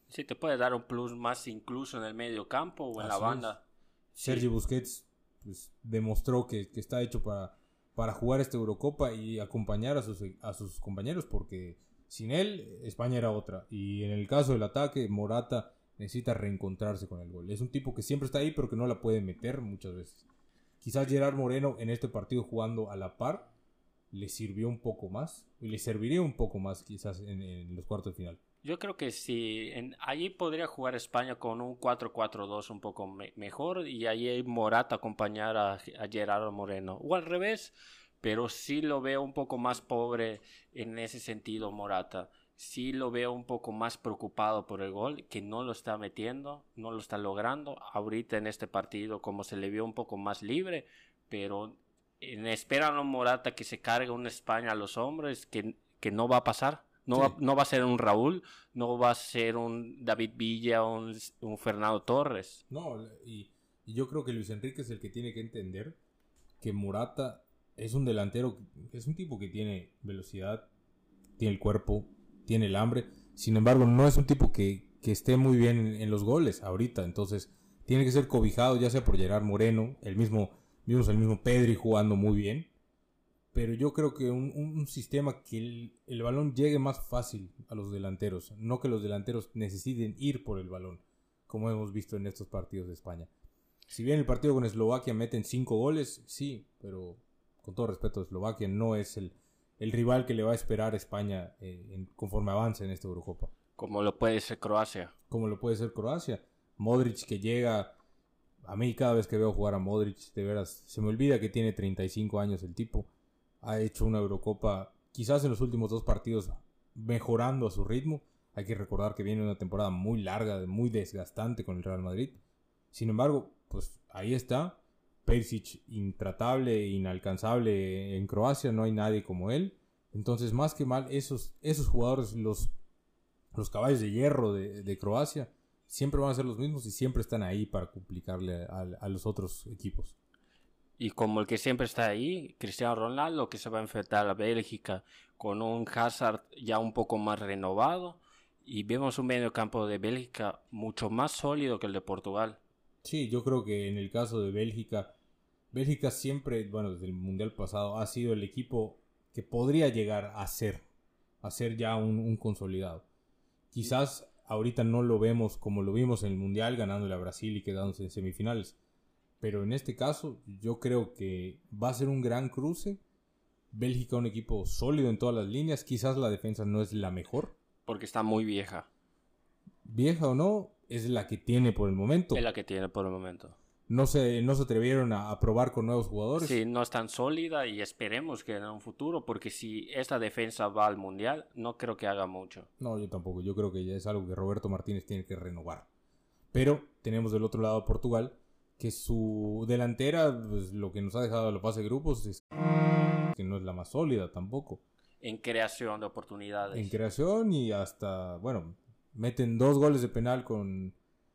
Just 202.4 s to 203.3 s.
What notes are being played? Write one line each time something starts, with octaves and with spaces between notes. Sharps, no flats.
D#3 F3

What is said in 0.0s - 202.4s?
Sí, te puede dar un plus más incluso en el medio campo o en la banda. Sergio Busquets pues, demostró que, está hecho para, para jugar esta Eurocopa y acompañar a sus, a sus compañeros porque sin él España era otra. Y en el caso del ataque, Morata necesita reencontrarse con el gol. Es un tipo que siempre está ahí pero que no la puede meter muchas veces. Quizás Gerard Moreno en este partido jugando a la par le sirvió un poco más y le serviría un poco más quizás en, los cuartos de final. Yo creo que sí, en, allí podría jugar España con un 4-4-2 un poco mejor y allí Morata acompañar a, a, Gerardo Moreno. O al revés, pero sí lo veo un poco más pobre en ese sentido Morata. Sí lo veo un poco más preocupado por el gol, que no lo está metiendo, no lo está logrando. Ahorita en este partido como se le vio un poco más libre, pero en espera a Morata que se cargue una España a los hombres, que, que no va a pasar. No, va, no va a ser un Raúl, no va a ser un David Villa un, Fernando Torres. No, y, yo creo que Luis Enrique es el que tiene que entender que Morata es un delantero, es un tipo que tiene velocidad, tiene el cuerpo, tiene el hambre. Sin embargo, no es un tipo que, que esté muy bien en, los goles ahorita. Entonces, tiene que ser cobijado ya sea por Gerard Moreno, el mismo Vimos al mismo Pedri jugando muy bien. Pero yo creo que un, sistema que el, balón llegue más fácil a los delanteros. No que los delanteros necesiten ir por el balón. Como hemos visto en estos partidos de España. Si bien el partido con Eslovaquia meten cinco goles, sí, pero con todo respeto, Eslovaquia no es el, el rival que le va a esperar a España eh, conforme avance en esta Eurocopa. Como lo puede ser Croacia. Como lo puede ser Croacia. Modric que llega a mí cada vez que veo jugar a Modric, de veras, se me olvida que tiene 35 años el tipo. Ha hecho una Eurocopa, quizás en los últimos dos partidos, mejorando a su ritmo. Hay que recordar que viene una temporada muy larga, muy desgastante con el Real Madrid. Sin embargo, pues ahí está. Perisic intratable, inalcanzable en Croacia, no hay nadie como él. Entonces, más que mal, esos, esos jugadores, los, los caballos de hierro de, de Croacia, siempre van a ser los mismos y siempre están ahí para complicarle a, los otros equipos. Y como el que siempre está ahí, Cristiano Ronaldo, que se va a enfrentar a Bélgica con un Hazard ya un poco más renovado. Y vemos un medio campo de Bélgica mucho más sólido que el de Portugal. Sí, yo creo que en el caso de Bélgica, Bélgica siempre, bueno, desde el Mundial pasado, ha sido el equipo que podría llegar a ser, a ser ya un, un consolidado. Quizás ahorita no lo vemos como lo vimos en el Mundial, ganándole a Brasil y quedándose en semifinales. Pero en este caso, yo creo que va a ser un gran cruce. Bélgica, un equipo sólido en todas las líneas. Quizás la defensa no es la mejor. Porque está muy vieja. Vieja o no, es la que tiene por el momento. Es la que tiene por el momento no se, no se atrevieron a, probar con nuevos jugadores. Sí, no es tan sólida y esperemos que en un futuro, porque si esta defensa va al mundial, no creo que haga mucho. No, yo tampoco. Yo creo que ya es algo que Roberto Martínez tiene que renovar. Pero tenemos del otro lado a Portugal, que su delantera, pues, lo que nos ha dejado a los pase de grupos es